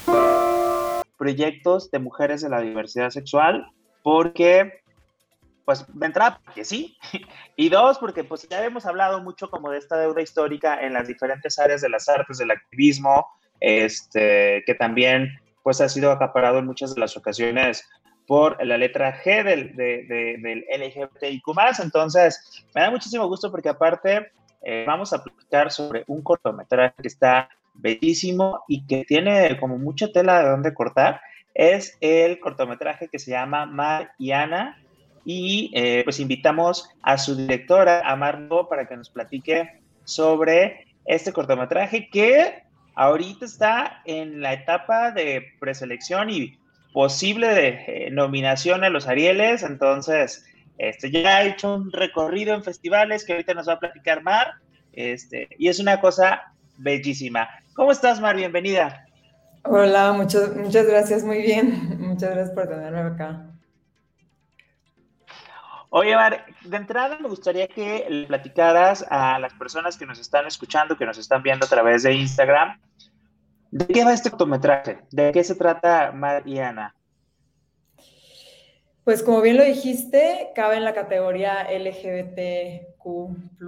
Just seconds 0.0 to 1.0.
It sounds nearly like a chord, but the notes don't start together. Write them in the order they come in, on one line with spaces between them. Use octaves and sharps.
F4 D5 E5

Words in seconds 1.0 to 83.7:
proyectos de mujeres de la diversidad sexual, porque, pues, de entrada, porque sí, y dos, porque pues ya hemos hablado mucho como de esta deuda histórica en las diferentes áreas de las artes, del activismo, este, que también, pues, ha sido acaparado en muchas de las ocasiones por la letra G del, de, de, del LGBTIQ+. Entonces, me da muchísimo gusto porque aparte eh, vamos a platicar sobre un cortometraje que está bellísimo y que tiene como mucha tela de donde cortar, es el cortometraje que se llama Mar y Ana. Y eh, pues invitamos a su directora, a Margot, para que nos platique sobre este cortometraje que ahorita está en la etapa de preselección y posible de eh, nominación a los Arieles. Entonces, este, ya ha hecho un recorrido en festivales que ahorita nos va a platicar Mar. Este, y es una cosa bellísima. ¿Cómo estás, Mar? Bienvenida. Hola, muchas, muchas gracias, muy bien. Muchas gracias por tenerme acá. Oye, Mar, de entrada me gustaría que le platicaras a las personas que nos están escuchando, que nos están viendo a través de Instagram, ¿de qué va este cortometraje? ¿De qué se trata Mar y Ana? Pues como bien lo dijiste, cabe en la categoría LGBTQ